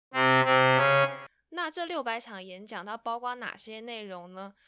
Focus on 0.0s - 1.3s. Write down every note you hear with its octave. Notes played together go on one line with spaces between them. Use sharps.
C3 C4
C3 C4
C#3 C#4